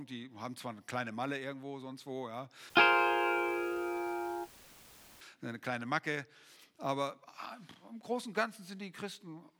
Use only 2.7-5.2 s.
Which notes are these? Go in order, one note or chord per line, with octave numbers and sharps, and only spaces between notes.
F4 G#4 A#4 C5